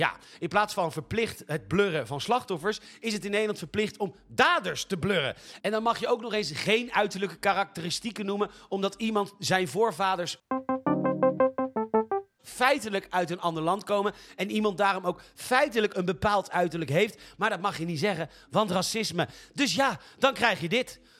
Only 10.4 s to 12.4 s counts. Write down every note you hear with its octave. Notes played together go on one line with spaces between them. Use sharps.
C4 C5
C4 C5
D3 F#3 C4 D4 D#4 D5
C4 C5
C4 C5
C4 C5
C4 C5
A3 A4
A3 A4
G4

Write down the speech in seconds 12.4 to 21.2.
feitelijk uit een ander land komen en iemand daarom ook feitelijk een bepaald uiterlijk heeft. Maar dat mag je niet zeggen, want racisme. Dus ja, dan krijg je dit.